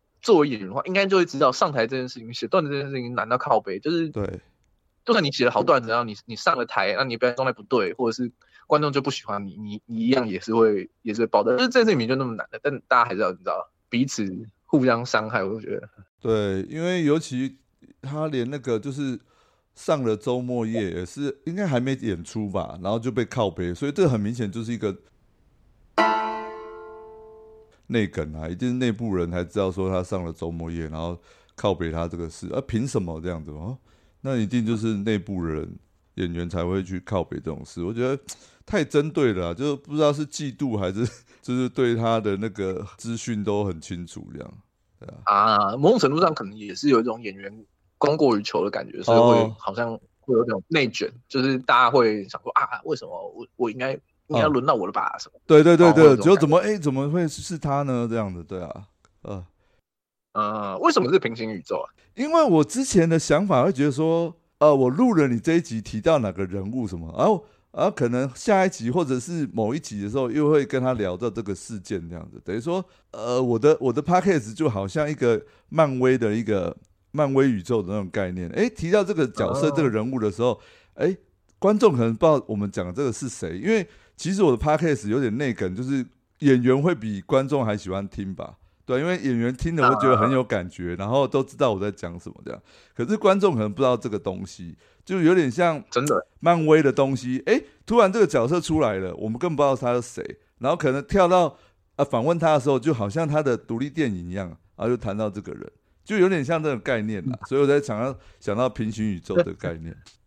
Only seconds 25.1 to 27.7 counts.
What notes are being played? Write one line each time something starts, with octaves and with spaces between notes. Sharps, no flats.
A3 F4 B5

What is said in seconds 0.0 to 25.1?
作为演员的话，应该就会知道上台这件事情，写段子这件事情难道靠背？就是对。就算你写了好段子，然后你你上了台，那你表演状态不对，或者是观众就不喜欢你，你你一样也是会也是会爆的。就是这里面就那么难的，但大家还是要你知道彼此互相伤害，我觉得对，因为尤其他连那个就是上了周末夜也是应该还没演出吧，然后就被靠背，所以这很明显就是一个